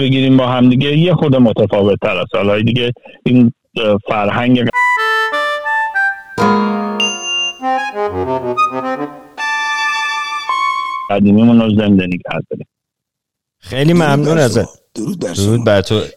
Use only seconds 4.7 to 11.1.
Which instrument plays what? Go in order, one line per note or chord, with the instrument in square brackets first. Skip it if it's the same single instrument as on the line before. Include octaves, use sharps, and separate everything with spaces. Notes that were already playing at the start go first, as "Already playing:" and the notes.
[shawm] B5
A4
D5
A5
G5
[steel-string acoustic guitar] G#3 A#3 A#4 [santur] B3 F4 C#5
[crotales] F7
[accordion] C4
G#5
G#3
F#2
C3
B2
D#6
C3
C4
D3
[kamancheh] A5 D6
[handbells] C6 [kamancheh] C#6